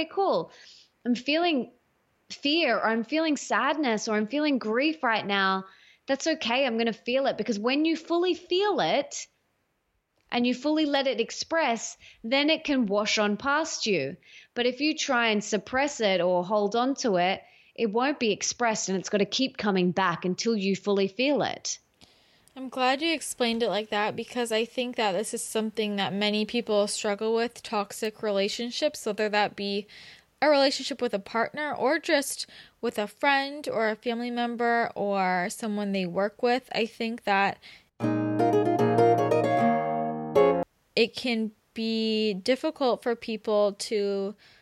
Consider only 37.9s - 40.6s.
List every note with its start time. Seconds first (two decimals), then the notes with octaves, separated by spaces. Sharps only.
38.00 A#2 G#3 D#4
38.39 F4 A#4
38.53 G#4
38.65 F4
38.79 A#2 F3 A#3 D#4 G#4
38.98 F4 A#4
39.18 G#4 C#5
39.31 A#4 D#5
39.44 C#5 F5
39.57 D#2 D#3 A#3
40.35 F2 F3 C#4 G#4 C#5